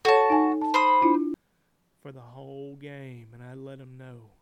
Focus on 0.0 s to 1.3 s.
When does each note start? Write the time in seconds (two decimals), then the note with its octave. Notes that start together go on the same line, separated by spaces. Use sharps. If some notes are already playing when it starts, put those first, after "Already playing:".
0.05 F#4 A4 C#5 A5
0.30 D#4 G#5
0.62 A5
0.74 C5 B5 D#6
1.01 D4 E4 F4